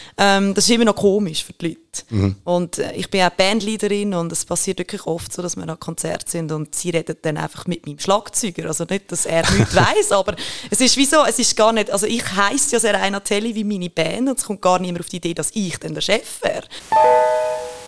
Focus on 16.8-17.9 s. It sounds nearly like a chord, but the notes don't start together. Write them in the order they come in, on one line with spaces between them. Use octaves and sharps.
A5 D#5 G#5 B4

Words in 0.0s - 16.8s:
ähm, das ist immer noch komisch für die Leute. Mhm. Und äh, ich bin auch Bandleaderin und es passiert wirklich oft so, dass wir an Konzert sind und sie redet dann einfach mit meinem Schlagzeuger. Also nicht, dass er nichts weiß, aber es ist wie so, es ist gar nicht, also ich heiße ja Serena Telly wie meine Band und es kommt gar nicht mehr auf die Idee, dass ich dann der Chef wäre.